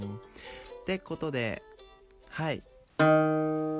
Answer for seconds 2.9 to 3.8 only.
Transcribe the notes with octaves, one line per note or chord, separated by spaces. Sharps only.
D#3